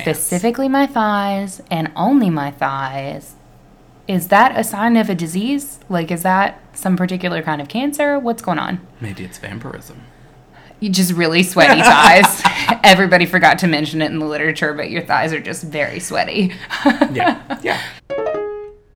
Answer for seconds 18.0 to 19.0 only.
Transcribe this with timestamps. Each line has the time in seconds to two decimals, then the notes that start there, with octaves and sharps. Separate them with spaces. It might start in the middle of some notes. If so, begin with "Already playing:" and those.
18.10 C#5
18.18 A4
18.26 D#5
18.34 G#4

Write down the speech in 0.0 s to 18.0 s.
specifically my thighs and only my thighs. Is that a sign of a disease? Like, is that some particular kind of cancer? What's going on? Maybe it's vampirism. You just really sweaty thighs. Everybody forgot to mention it in the literature, but your thighs are just very sweaty. Yeah, yeah.